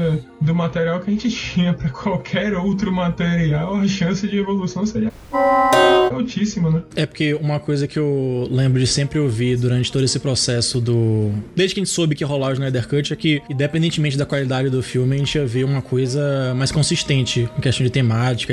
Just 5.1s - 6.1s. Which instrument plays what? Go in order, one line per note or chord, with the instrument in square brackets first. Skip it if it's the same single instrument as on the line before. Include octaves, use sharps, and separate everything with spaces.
[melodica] C4 B5 [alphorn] C#4
[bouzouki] D#4 [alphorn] F#4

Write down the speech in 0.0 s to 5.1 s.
do material que a gente tinha pra qualquer outro material, a chance de evolução seria